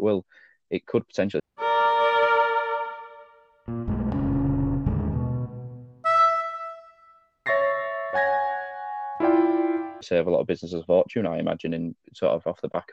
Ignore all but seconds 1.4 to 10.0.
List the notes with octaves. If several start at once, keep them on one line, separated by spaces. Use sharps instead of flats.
A#4 D5
A#2
B1 F#2 G#3 A3
F1 A#2 C#3 C#4
D#2 A2 D3 G#3
B2
E5
C#5 E5 C#6 A6 A#6 C7
C#5 F#5 G#5 G#6 A#6
E4 F4 D5 G5